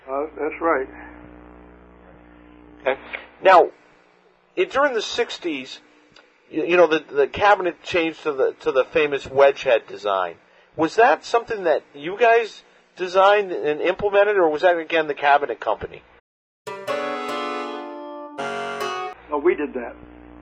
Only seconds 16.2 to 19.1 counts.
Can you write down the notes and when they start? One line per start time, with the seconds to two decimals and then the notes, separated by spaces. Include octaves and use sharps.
16.67 G3
16.88 B3 D4 G#4 A4 C#5
17.29 D4 F4
18.39 F#2 C#3 A#3
18.80 F#4 G#4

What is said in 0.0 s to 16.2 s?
Uh, that's right. Okay. Now, it, during the '60s, you, you know, the the cabinet changed to the to the famous wedge head design. Was that something that you guys designed and implemented, or was that again the cabinet company?